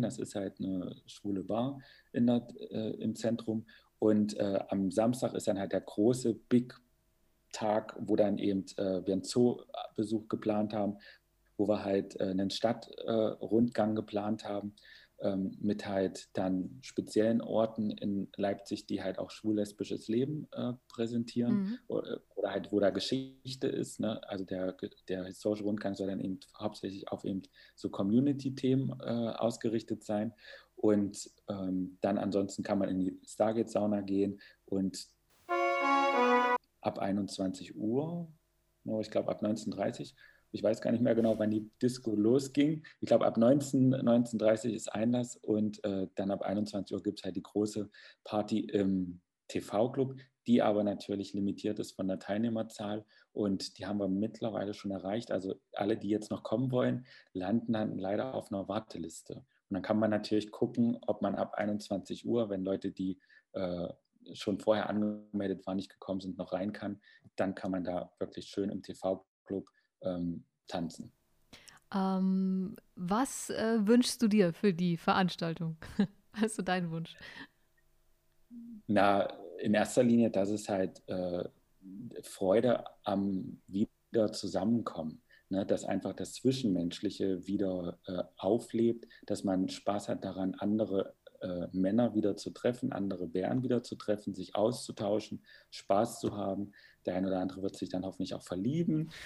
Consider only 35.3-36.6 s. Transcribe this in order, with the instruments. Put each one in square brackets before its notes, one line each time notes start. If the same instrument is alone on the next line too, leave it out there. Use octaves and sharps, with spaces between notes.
[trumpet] F4 [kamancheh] C#5
[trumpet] C#4 [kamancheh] C#5
[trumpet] B3 [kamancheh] B4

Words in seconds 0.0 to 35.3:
Das ist halt eine schwule Bar in der, im Zentrum. Und am Samstag ist dann halt der große Big Tag, wo dann eben äh, wir einen Zoo-Besuch geplant haben, wo wir halt äh, einen Stadtrundgang geplant haben ähm, mit halt dann speziellen Orten in Leipzig, die halt auch schwul-lesbisches Leben äh, präsentieren mhm. oder, oder, halt wo da Geschichte ist. Ne? Also der, der historische Rundgang soll dann eben hauptsächlich auf eben so Community-Themen äh, ausgerichtet sein. Und ähm, dann ansonsten kann man in die Stargate-Sauna gehen und